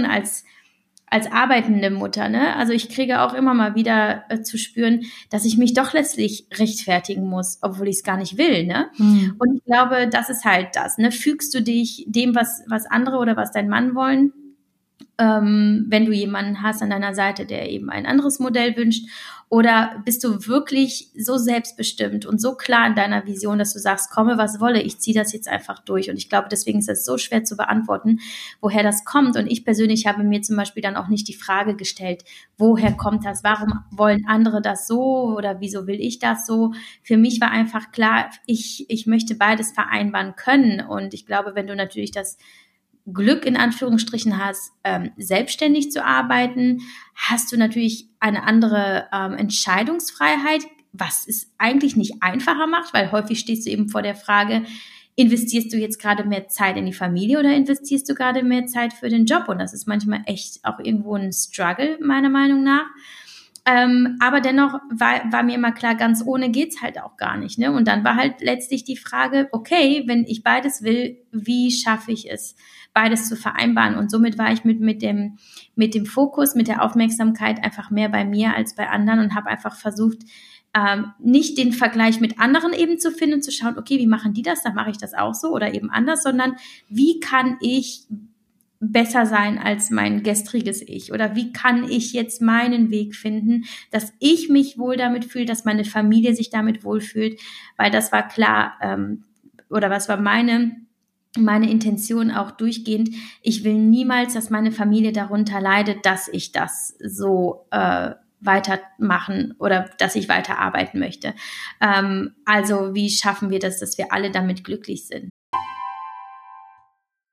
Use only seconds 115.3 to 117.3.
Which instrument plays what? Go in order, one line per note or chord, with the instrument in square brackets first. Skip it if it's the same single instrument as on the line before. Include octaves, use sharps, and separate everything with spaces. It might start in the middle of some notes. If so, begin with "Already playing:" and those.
[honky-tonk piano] G5 A5 B5 C6